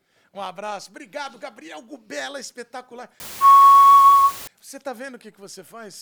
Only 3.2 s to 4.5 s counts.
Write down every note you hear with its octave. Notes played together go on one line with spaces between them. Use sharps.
C#6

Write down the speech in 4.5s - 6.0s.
Você tá vendo o que, que você faz?